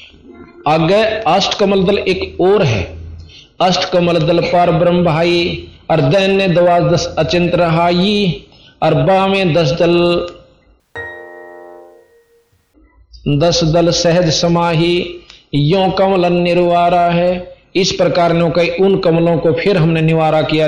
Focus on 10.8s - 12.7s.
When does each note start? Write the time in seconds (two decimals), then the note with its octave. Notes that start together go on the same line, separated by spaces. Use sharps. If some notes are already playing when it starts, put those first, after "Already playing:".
10.96 F2 A#4 A#6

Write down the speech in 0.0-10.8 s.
आगे अष्ट कमल दल एक और है। अष्ट कमल दल पर ब्रह्म भाई, और दैन्य द्वादश अचिंत रहाई, और में दस दल